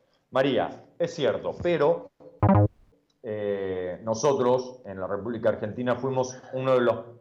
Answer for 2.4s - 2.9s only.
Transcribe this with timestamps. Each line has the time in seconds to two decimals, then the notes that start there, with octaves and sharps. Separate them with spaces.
2.43 G#2
2.49 G3
2.55 G#2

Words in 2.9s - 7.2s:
eh, nosotros en la República Argentina fuimos uno de los